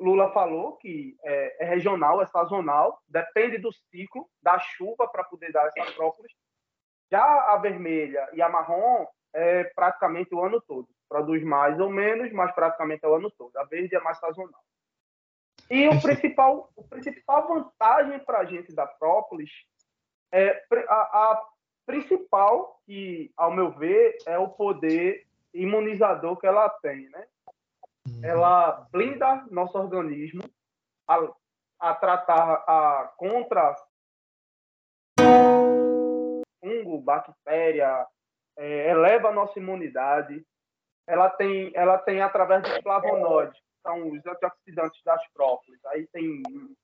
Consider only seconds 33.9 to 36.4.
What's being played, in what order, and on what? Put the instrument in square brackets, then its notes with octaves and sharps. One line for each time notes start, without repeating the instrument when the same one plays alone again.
[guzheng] B3 D#4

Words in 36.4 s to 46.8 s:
fungo, bactéria, é, eleva a nossa imunidade. Ela tem, ela tem através dos flavonoides, que são os antioxidantes das própolis. Aí tem